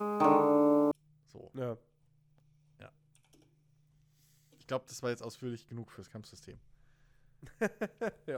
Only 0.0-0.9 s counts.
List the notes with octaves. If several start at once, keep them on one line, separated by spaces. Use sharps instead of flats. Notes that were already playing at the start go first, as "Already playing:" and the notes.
Already playing: G#3
D3 D#3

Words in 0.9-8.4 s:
So. Ja. Ich glaube, das war jetzt ausführlich genug fürs Kampfsystem. ja.